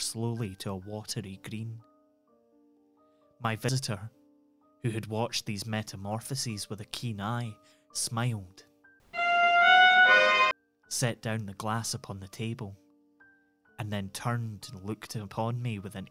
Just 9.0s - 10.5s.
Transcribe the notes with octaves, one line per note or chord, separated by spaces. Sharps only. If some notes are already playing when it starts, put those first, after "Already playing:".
F5
F#5
C5 D#5